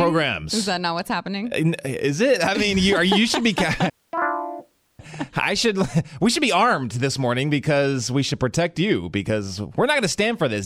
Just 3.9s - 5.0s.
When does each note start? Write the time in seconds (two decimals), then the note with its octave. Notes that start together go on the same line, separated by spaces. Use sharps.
4.13 E4
4.17 F4
4.22 D4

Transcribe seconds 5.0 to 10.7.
I should. We should be armed this morning because we should protect you because we're not going to stand for this.